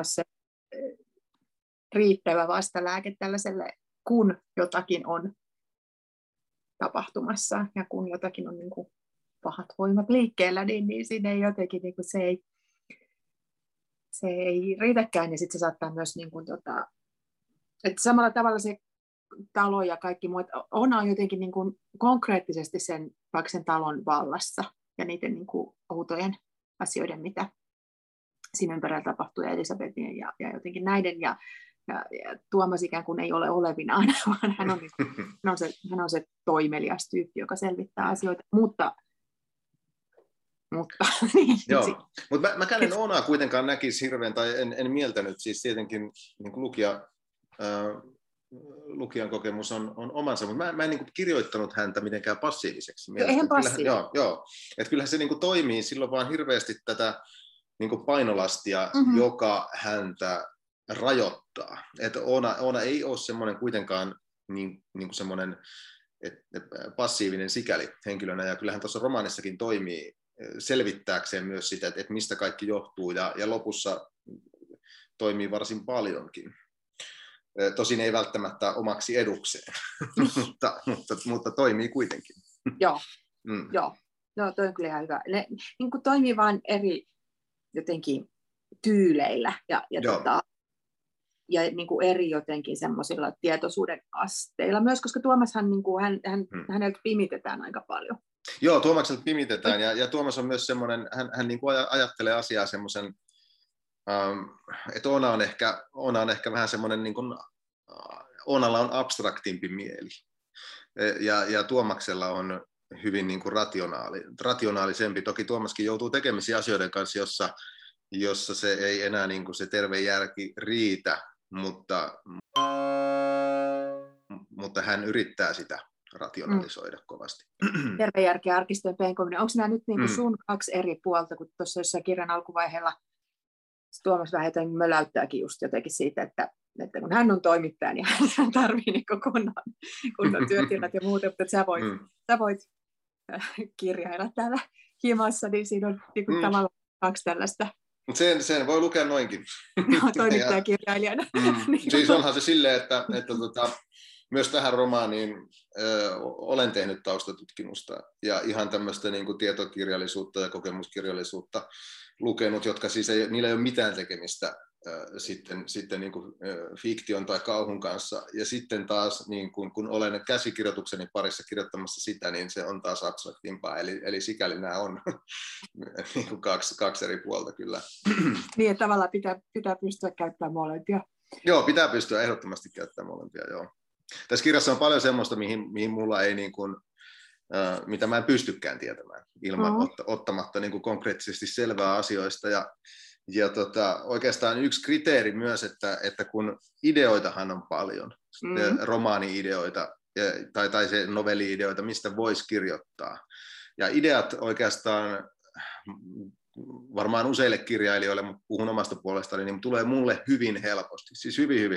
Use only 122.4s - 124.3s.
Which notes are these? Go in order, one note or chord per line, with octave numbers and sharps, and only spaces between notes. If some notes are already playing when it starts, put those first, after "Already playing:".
C#3 C#5 C6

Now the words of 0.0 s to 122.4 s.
ole se riittävä vastalääke tällaiselle, kun jotakin on tapahtumassa ja kun jotakin on niin kuin pahat voimat liikkeellä, niin, niin siinä ei jotenkin niin kuin se, ei, se ei riitäkään. Ja sitten se saattaa myös niin kuin, tota, että samalla tavalla se talo ja kaikki muut on, on jotenkin niin kuin konkreettisesti sen, vaikka sen talon vallassa ja niiden niin kuin outojen asioiden, mitä siinä ympärillä tapahtuu ja Elisabetin ja, ja jotenkin näiden ja, ja, ja Tuomas ikään kuin ei ole olevinaan, vaan hän on, niin, hän on, se, hän on se toimelias tyyppi, joka selvittää asioita, mutta mutta, niin, Joo, mutta mä, mäkään en Oonaa kuitenkaan näkisi hirveän, tai en, en mieltänyt, siis tietenkin niin lukija, äh, lukijan kokemus on, on omansa, mutta mä, mä en niin kuin kirjoittanut häntä mitenkään passiiviseksi. Eihän passiivinen. Joo, joo. että kyllähän se niin kuin toimii silloin vaan hirveästi tätä niin kuin painolastia, mm-hmm. joka häntä rajoittaa. Että Oona, Oona ei ole semmoinen kuitenkaan niin, niin kuin semmoinen et, passiivinen sikäli henkilönä, ja kyllähän tuossa romaanissakin toimii eh, selvittääkseen myös sitä, että, että mistä kaikki johtuu, ja, ja lopussa toimii varsin paljonkin. Eh, tosin ei välttämättä omaksi edukseen, mutta, mutta, mutta toimii kuitenkin. Joo, mm. joo. Joo, toi on kyllä ihan hyvä. Ne niin kuin toimii vain eri jotenkin tyyleillä ja, ja, tota, ja niin kuin eri jotenkin semmoisilla tietoisuuden asteilla myös, koska Tuomashan niin kuin, hän, hän, hmm. häneltä pimitetään aika paljon. Joo, Tuomakselta pimitetään ja, ja Tuomas on myös semmoinen, hän, hän niin kuin ajattelee asiaa semmoisen, ähm, että Ona on ehkä, Ona on ehkä vähän semmoinen, niin kuin, Onalla on abstraktimpi mieli e, ja, ja Tuomaksella on hyvin niin kuin rationaali, rationaalisempi. Toki Tuomaskin joutuu tekemisiin asioiden kanssa, jossa, jossa se ei enää niin kuin se terve järki riitä, mutta,